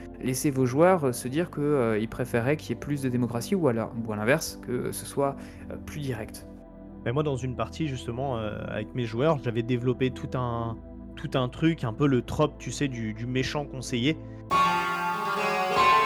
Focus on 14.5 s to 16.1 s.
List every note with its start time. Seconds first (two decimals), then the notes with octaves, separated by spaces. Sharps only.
14.51 F3 G3 C#6
15.13 G#3
15.25 G3
15.36 F#3 G#3
15.71 A#3
15.76 G3 A3 C6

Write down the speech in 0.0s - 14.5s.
Laisser vos joueurs euh, se dire qu'ils euh, préféraient qu'il y ait plus de démocratie, ou, alors, ou à l'inverse, que ce soit plus direct. Mais moi, dans une partie, justement, avec mes joueurs, j'avais développé tout un, tout un truc, un peu le trope, tu sais, du, méchant conseiller.